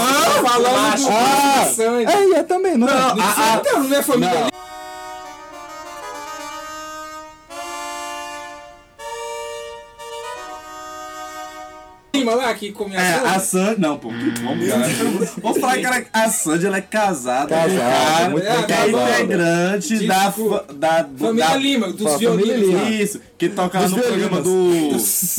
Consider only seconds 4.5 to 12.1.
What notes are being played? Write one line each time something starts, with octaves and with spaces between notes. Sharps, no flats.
D#4 F#4
D4
D#4
D4 F4
D#4
D4 F4
D5
G#4 B4
D4
D#4
D4
D#4
D4 F4
A#4 D5
A#4 D5
A#4 D5
B4 D#5
D#4 F#4
D#4 F#4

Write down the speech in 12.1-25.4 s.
Lima lá que come a É, Sandy? a Sandy. Não, pô. Vamos, cara. Vamos falar que ela, a Sandy ela é casada. Casada, cara muito bem que é integrante da, Família da- Lima, dos violinos. Isso, que toca lá no programa do.